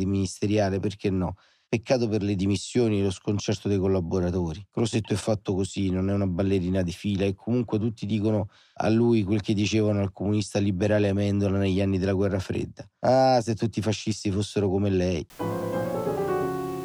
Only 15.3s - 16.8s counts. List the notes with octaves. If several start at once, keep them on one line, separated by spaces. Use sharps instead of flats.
A1 G#2 F3 B4
C5
B4
B1 A#2 F3 C5
C#5
A4
F2 D3 F#3 G#4
G4
F#4
C#2 C#3 F3